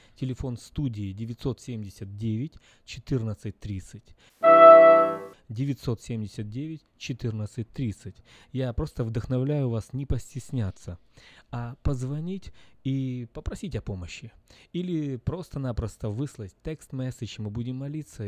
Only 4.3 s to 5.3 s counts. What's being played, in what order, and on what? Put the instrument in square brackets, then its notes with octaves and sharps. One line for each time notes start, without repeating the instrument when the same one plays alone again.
[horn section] G2 E3 A3 E5